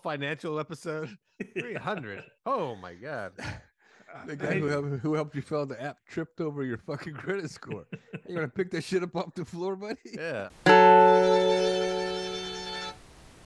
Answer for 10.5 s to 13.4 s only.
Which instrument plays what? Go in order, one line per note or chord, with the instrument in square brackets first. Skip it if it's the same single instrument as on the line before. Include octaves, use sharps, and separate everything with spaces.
[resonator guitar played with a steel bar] F#3 A4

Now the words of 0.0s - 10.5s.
financial episode. 300. Oh my god. The guy who helped, who helped you fill out the app tripped over your fucking credit score. You gonna pick that shit up off the floor, buddy? Yeah,